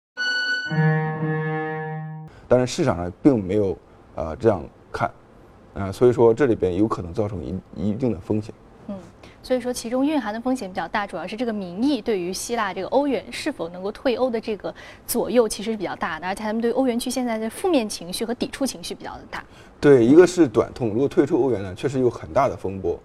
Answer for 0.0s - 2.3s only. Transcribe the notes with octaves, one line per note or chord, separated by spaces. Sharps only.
F#6
D#3
D#3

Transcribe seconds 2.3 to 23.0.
但是市场上并没有呃这样看，啊，所以说这里边有可能造成一一定的风险。所以说，其中蕴含的风险比较大，主要是这个民意对于希腊这个欧元是否能够退欧的这个左右，其实是比较大的，而且他们对欧元区现在的负面情绪和抵触情绪比较的大。对，一个是短痛，如果退出欧元呢，确实有很大的风波。